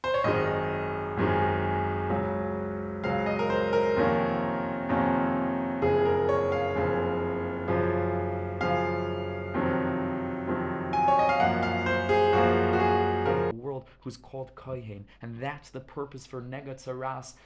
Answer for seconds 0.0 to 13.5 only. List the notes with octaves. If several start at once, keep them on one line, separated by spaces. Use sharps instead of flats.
C5
C#5
G#1 F#2 D#3 G#3 D#5
G#1 F#2 D#3 G#3
C#2 C#3 F#3
C#2 C#3 F#3 F5
D#5
A#4
C5
A#4
F2 C3 D#3 A#3 C#4
F2 C3 D#3 A#3 C#4
F#1 F2 C#3 G#4
A#4
C#5
F5
F#1 F2 C#3
F#2 C#3 F3
F#2 C#3 F3 F5
F2 C3 D#3 F#3
F2 C3 D#3 F#3
G#5
C#5
D#5
F5
F#2 F3 A#3 F#5
F5
C5
G#4
F#2 F3 A#3 F#4
F#4
G#4
C#3 F3 A#4